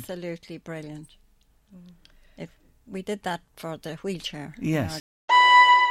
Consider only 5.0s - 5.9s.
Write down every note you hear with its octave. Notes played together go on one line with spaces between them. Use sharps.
B5